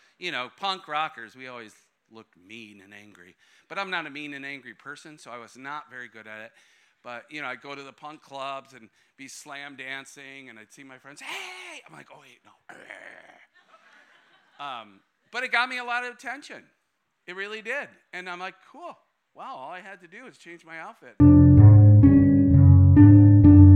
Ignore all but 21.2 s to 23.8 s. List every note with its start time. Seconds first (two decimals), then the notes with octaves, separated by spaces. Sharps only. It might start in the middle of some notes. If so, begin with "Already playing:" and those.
Already playing: F2 C3 D4
21.57 G#2
22.03 G2 D3 C#4
22.50 F#2 C#3
22.96 G#2 D4
23.44 F#2 D3 D4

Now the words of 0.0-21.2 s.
You know, punk rockers, we always looked mean and angry. But I'm not a mean and angry person, so I was not very good at it. But, you know, I'd go to the punk clubs and be slam dancing, and I'd see my friends, hey! I'm like, oh, wait, no. um, but it got me a lot of attention. It really did. And I'm like, cool. wow, all I had to do was change my outfit.